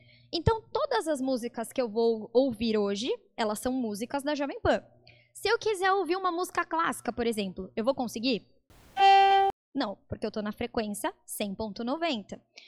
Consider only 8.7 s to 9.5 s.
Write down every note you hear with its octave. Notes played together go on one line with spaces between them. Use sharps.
G4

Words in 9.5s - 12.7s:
Não, porque eu estou na frequência 100.90.